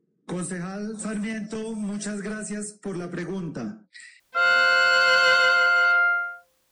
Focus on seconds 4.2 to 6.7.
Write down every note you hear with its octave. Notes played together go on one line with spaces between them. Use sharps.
C5 F5 F#6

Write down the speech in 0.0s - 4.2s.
Concejal Sarmiento, muchas gracias por la pregunta.